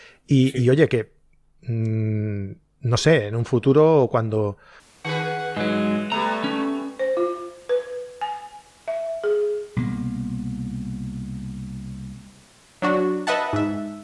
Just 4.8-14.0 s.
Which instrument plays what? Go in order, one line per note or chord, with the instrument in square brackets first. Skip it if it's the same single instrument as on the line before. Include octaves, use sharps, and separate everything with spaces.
[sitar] D#3 G#4 B4 [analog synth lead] F#5
[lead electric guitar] G#2 F#3 [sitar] E3 [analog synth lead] G#3
[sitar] G3 B3 [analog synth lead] A3 [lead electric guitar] A#5
[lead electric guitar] C#4
[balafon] C5
F4
B4
G#5
E5
G#4
[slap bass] C2 B2 A#3
[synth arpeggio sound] F#3 D4 F#4
B4 D#5 E5 F#5 A5
G#2 E5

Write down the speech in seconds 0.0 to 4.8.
y, y oye, que Mm, no sé, en un futuro cuando,